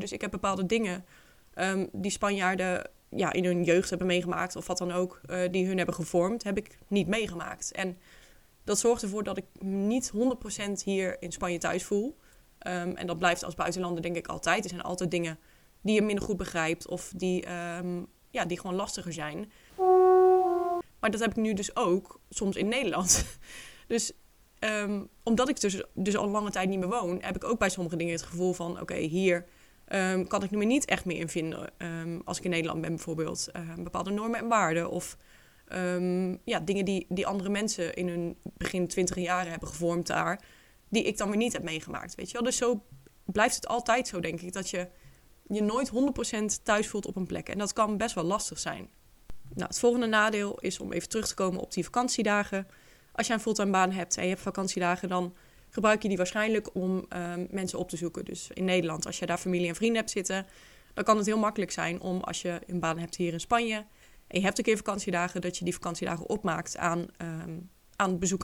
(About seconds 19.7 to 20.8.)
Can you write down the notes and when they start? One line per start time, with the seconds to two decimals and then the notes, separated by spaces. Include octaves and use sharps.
19.80 F#4
20.42 F4